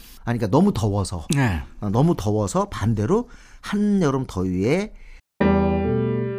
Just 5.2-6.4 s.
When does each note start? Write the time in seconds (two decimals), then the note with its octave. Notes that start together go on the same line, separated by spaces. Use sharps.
5.40 E2 G3
5.84 B2 A3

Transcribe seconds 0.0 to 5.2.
아니 그러니까 너무 더워서 네. 어, 너무 더워서 반대로 한여름 더위에